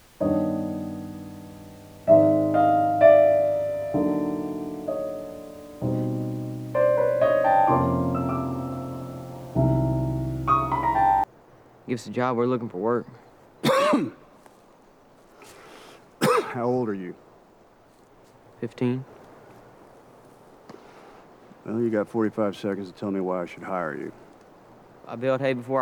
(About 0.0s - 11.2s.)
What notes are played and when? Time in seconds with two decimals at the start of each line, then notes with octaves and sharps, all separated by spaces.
0.20 G2 D#3 G3 B3 D4 C#5 D#5
2.07 G#2 D#3 G#3 C4 D5 E5
2.54 D#5 F5
3.01 D5 E5
3.94 D3 F#3 A#3 D#4
4.87 C#5 D#5
5.81 B2 G3 C4 D#4
6.74 C5 D5
6.97 B4 C#5
7.21 C#5 D#5
7.44 G5 A5
7.67 F2 C3 F3 A#3 C#4 C6 D6
8.15 E6
8.29 D6 E6
9.54 C2 C3 D#3 F#3
10.48 C#6 D#6
10.72 B5
10.83 A#5
10.95 G5 A5